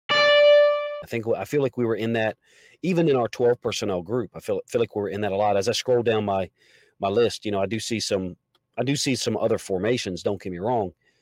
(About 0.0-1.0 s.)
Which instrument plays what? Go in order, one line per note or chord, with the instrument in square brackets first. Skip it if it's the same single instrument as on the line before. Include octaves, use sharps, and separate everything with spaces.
[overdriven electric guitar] D5